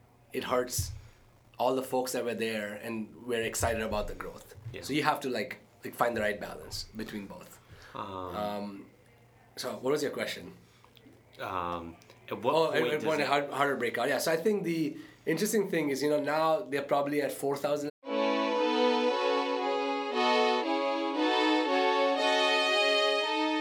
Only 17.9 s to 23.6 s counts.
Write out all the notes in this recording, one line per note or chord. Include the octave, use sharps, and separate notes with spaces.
A3 C#4 E4 B4
B3 D#4 A4
C#4 F#4 A4
C#4 G#4
B3 F#4 A4 D#5
C#4 E4 G#4 C#5
D#4 F#4 A4 B4
C#4 F#4 A4 C#5
C#4 F#4 A4 D#5
C#4 G#4
D#4 A4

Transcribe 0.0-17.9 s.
it hurts all the folks that were there and were excited about the growth. Yeah. So you have to like like find the right balance between both. Um, so what was your question? Um, at what Oh, point it, it does wanted it- hard, harder breakout. Yeah. So I think the interesting thing is, you know, now they're probably at four thousand